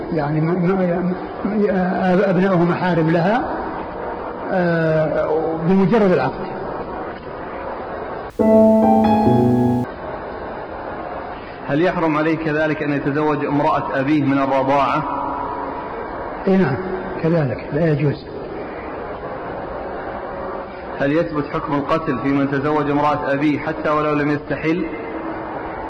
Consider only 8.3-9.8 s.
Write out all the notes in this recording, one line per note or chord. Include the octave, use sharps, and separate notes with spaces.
A3 E5
A3 G5
G#5
B2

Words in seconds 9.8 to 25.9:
هل يحرم عليه كذلك أن يتزوج امرأة أبيه من الرضاعة؟ اي نعم كذلك لا يجوز. هل يثبت حكم القتل في من تزوج امرأة أبيه حتى ولو لم يستحل؟